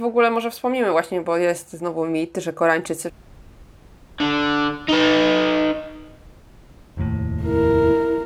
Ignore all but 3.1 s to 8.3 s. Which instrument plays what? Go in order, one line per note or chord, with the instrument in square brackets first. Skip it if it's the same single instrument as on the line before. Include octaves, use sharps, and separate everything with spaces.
[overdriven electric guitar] D3
D#4 B4
[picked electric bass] F1 D#2 A2
[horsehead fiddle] E4 A#4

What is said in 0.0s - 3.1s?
ogóle może wspomnimy właśnie, bo jest znowu mit, że Koreańczycy